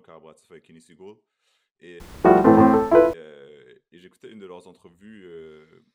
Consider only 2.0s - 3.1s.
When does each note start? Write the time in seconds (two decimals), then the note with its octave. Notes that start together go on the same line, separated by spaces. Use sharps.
2.24 F3 G3 A3 E4 F#4
2.44 A2 E3 A3 C4
2.57 A2 C4
2.73 A4
2.91 E4 F4 A4 B4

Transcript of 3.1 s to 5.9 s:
euh, et j'écoutais une de leurs entrevues euh,